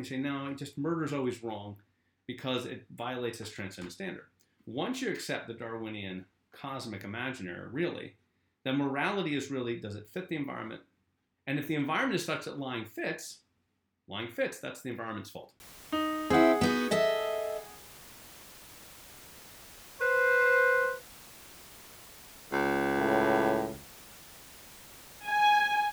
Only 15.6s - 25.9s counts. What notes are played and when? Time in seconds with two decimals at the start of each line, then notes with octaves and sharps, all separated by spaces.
15.92 D#4
16.30 C4 E4 G#4 F#5
16.61 B3 D#4 F#4
16.91 A4 D#5 E5
20.00 B4 C5
22.52 C#2
22.98 A2
25.26 G#5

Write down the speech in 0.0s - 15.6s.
And you say, no, just murder is always wrong because it violates this transcendent standard. Once you accept the Darwinian cosmic imaginary, really, then morality is really does it fit the environment? And if the environment is such that lying fits, lying fits, that's the environment's fault.